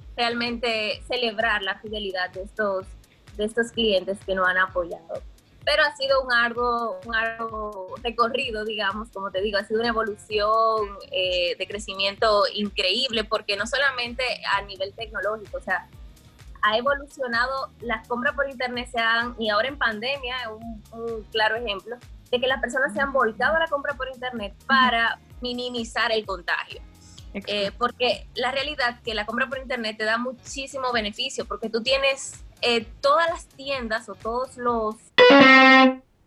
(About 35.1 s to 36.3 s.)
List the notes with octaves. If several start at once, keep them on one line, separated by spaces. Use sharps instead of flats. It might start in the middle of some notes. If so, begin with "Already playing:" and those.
B4
C#4
C4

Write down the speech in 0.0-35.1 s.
realmente celebrar la fidelidad de estos, de estos clientes que nos han apoyado pero ha sido un arduo, un arduo recorrido, digamos, como te digo, ha sido una evolución eh, de crecimiento increíble, porque no solamente a nivel tecnológico, o sea, ha evolucionado, las compras por internet se han, y ahora en pandemia, un, un claro ejemplo, de que las personas se han volcado a la compra por internet para minimizar el contagio. Eh, porque la realidad que la compra por internet te da muchísimo beneficio, porque tú tienes eh, todas las tiendas o todos los,